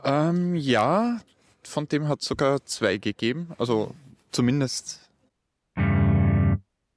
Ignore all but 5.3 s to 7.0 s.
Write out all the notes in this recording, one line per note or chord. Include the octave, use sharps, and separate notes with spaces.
E2 G2 C#3 G3 A3